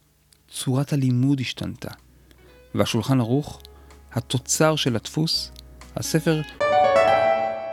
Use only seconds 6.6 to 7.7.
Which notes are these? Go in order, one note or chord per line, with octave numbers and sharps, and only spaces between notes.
D5
F#5
C#5
E5
G5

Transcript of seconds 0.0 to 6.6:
צורת הלימוד השתנתה, והשולחן ערוך, התוצר של הדפוס, הספר